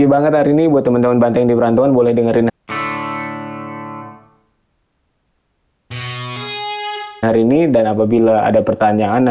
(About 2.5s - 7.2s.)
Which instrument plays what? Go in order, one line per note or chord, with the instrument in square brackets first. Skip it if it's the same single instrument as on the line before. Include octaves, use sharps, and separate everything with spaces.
[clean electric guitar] A2 D3 A3
[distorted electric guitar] B2
G#4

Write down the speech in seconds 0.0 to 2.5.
you banget hari ini buat teman-teman Banteng di Perantauan boleh dengerin